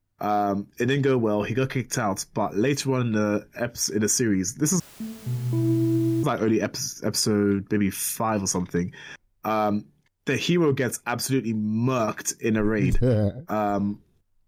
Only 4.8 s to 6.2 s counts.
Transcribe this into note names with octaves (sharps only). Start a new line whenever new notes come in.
A3
B2
E4